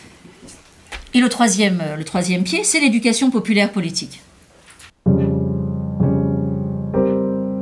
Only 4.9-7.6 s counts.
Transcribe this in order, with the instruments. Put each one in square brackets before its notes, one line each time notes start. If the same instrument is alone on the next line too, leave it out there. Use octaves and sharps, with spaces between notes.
[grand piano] F2 C#3 G3 C#4 G4
F2 C#3 G3 C#4 G4
G3 C4 G4 A#4